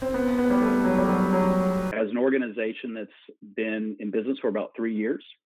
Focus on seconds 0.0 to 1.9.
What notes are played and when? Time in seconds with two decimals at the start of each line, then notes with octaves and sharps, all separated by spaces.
0.02 C4
0.14 B3
0.38 B3
0.50 G3
0.62 A3
0.85 F#3
0.98 G3
1.08 F#3
1.33 F#3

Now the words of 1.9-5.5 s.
As an organization that's been in business for about three years,